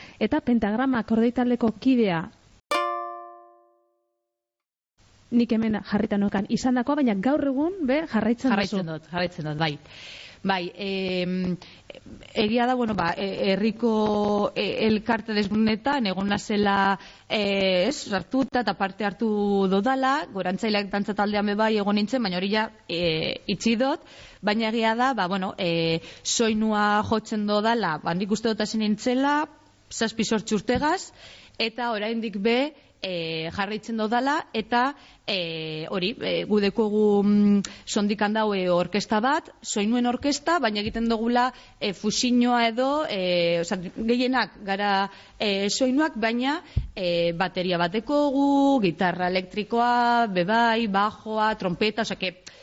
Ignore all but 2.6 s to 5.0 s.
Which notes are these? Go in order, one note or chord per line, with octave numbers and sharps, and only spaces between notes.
F4 D5